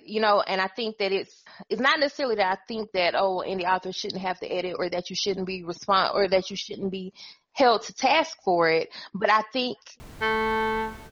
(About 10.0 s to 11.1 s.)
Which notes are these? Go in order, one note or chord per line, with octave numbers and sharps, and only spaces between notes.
A3